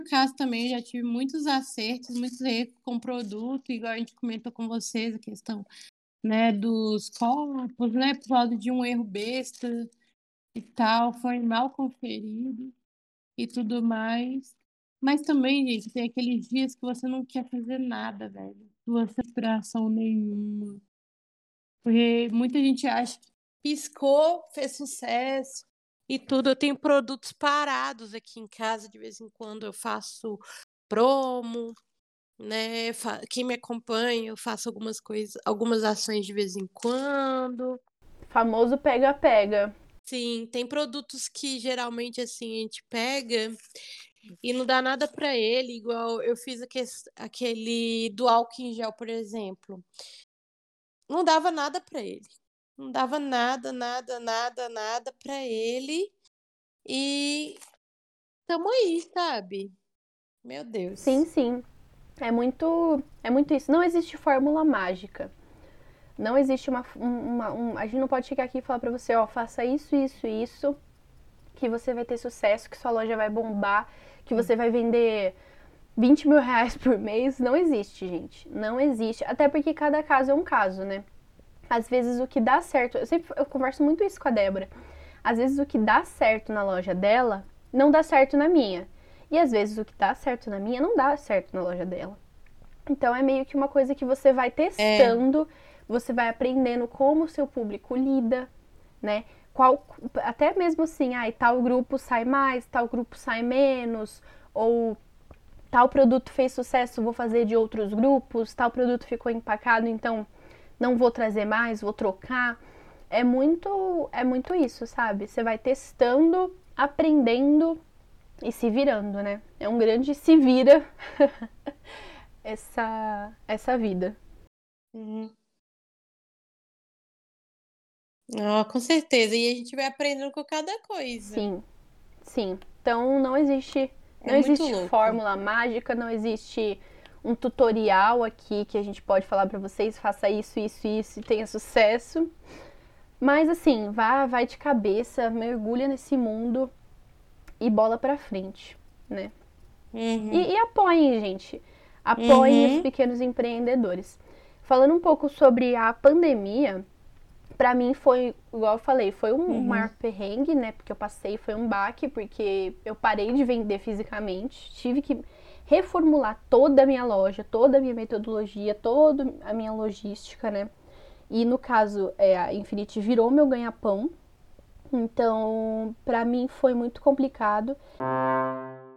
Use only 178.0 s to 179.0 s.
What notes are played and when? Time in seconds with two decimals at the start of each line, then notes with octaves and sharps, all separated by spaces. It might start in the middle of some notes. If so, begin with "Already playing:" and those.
Already playing: C3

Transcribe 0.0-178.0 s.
caso, também já tive muitos acertos, muitos erros com produto, igual a gente comentou com vocês, a questão né, dos copos, né, por causa de um erro besta e tal, foi mal conferido e tudo mais. Mas também, gente, tem aqueles dias que você não quer fazer nada, velho. Sua inspiração nenhuma. Porque muita gente acha que piscou, fez sucesso, e tudo. Eu tenho produtos parados aqui em casa, de vez em quando eu faço promo, né? Quem me acompanha, eu faço algumas coisas, algumas ações de vez em quando. Famoso pega-pega. Sim, tem produtos que geralmente assim a gente pega e não dá nada para ele, igual eu fiz aquele do álcool em gel, por exemplo. Não dava nada para ele não dava nada, nada, nada, nada para ele. E tamo aí, sabe? Meu Deus. Sim, sim. É muito, é muito isso. Não existe fórmula mágica. Não existe uma, uma um, a gente não pode chegar aqui e falar para você, ó, faça isso, isso, isso, que você vai ter sucesso, que sua loja vai bombar, que você vai vender 20 mil reais por mês. Não existe, gente. Não existe. Até porque cada caso é um caso, né? às vezes o que dá certo, eu sempre eu converso muito isso com a Débora. Às vezes o que dá certo na loja dela não dá certo na minha. E às vezes o que dá certo na minha não dá certo na loja dela. Então é meio que uma coisa que você vai testando, é. você vai aprendendo como o seu público lida, né? Qual, até mesmo assim, ah, tal grupo sai mais, tal grupo sai menos, ou tal produto fez sucesso, vou fazer de outros grupos, tal produto ficou empacado, então não vou trazer mais, vou trocar. É muito, é muito isso, sabe? Você vai testando, aprendendo e se virando, né? É um grande se vira essa essa vida. Uhum. Com certeza. E a gente vai aprendendo com cada coisa. Sim. Sim. Então não existe é não existe fórmula mágica, não existe um tutorial aqui que a gente pode falar para vocês, faça isso, isso, isso e tenha sucesso. Mas assim, vá, vai de cabeça, mergulha nesse mundo e bola para frente, né? Uhum. E, e apoiem, gente. Apoiem uhum. os pequenos empreendedores. Falando um pouco sobre a pandemia, Pra mim foi, igual eu falei, foi um uhum. maior perrengue, né? Porque eu passei, foi um baque, porque eu parei de vender fisicamente, tive que reformular toda a minha loja, toda a minha metodologia, toda a minha logística, né? E no caso, é, a Infinity virou meu ganha-pão. Então, para mim foi muito complicado.